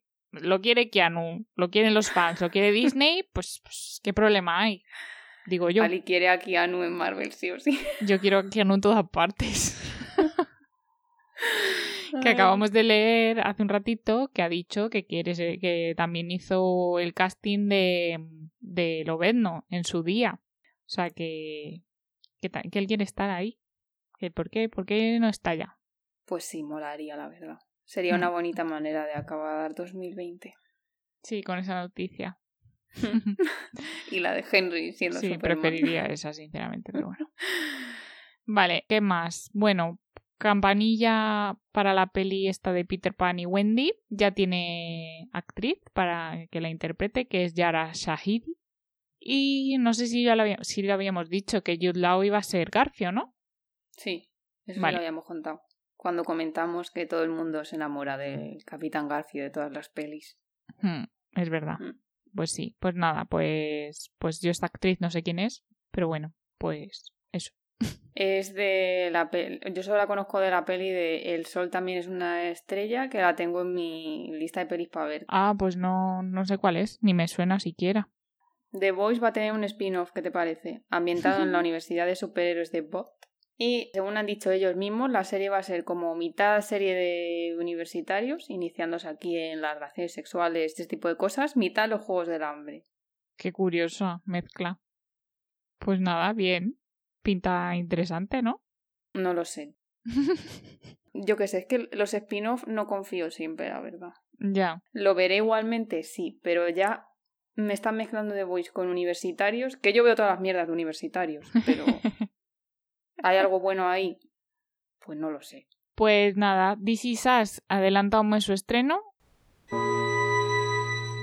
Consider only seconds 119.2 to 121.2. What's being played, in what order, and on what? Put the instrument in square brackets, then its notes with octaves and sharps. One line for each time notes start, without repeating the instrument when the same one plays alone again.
[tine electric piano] A#2 [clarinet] G#4 [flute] B5 [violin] B6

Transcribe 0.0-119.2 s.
lo quiere Keanu, lo quieren los fans, lo quiere Disney, pues, pues qué problema hay. Digo yo. Ali quiere a Keanu en Marvel, sí o sí. Yo quiero a Keanu en todas partes. que acabamos de leer hace un ratito que ha dicho que quiere que también hizo el casting de, de Lobezno en su día. O sea que, que, que él quiere estar ahí. ¿Por qué? ¿Por qué no está ya? Pues sí, molaría, la verdad. Sería una bonita manera de acabar 2020. Sí, con esa noticia. y la de Henry siendo Sí, Superman. preferiría esa, sinceramente, pero bueno. Vale, ¿qué más? Bueno, campanilla para la peli esta de Peter Pan y Wendy. Ya tiene actriz para que la interprete, que es Yara Shahidi. Y no sé si ya lo, había- si lo habíamos dicho, que Jude Law iba a ser Garfio, ¿no? Sí, eso Vale. lo habíamos contado. Cuando comentamos que todo el mundo se enamora del Capitán Garfio de todas las pelis. Hmm, es verdad. Mm. Pues sí, pues nada, pues, pues yo esta actriz no sé quién es, pero bueno, pues eso. Es de la peli. Yo solo la conozco de la peli de El Sol también es una estrella, que la tengo en mi lista de pelis para ver. Ah, pues no, no sé cuál es, ni me suena siquiera. The Voice va a tener un spin-off, ¿qué te parece? Ambientado en la Universidad de Superhéroes de Bot. Y según han dicho ellos mismos, la serie va a ser como mitad serie de universitarios, iniciándose aquí en las relaciones sexuales, este tipo de cosas, mitad los Juegos del Hambre. Qué curiosa mezcla. Pues nada, bien. Pinta interesante, ¿no? No lo sé. Yo qué sé, es que los spin-off no confío siempre, la verdad. ya. Lo veré igualmente, sí, pero ya me están mezclando The Voice con universitarios, que yo veo todas las mierdas de universitarios, pero ¿hay algo bueno ahí? Pues no lo sé. Pues nada, Is Us adelanta un mes su estreno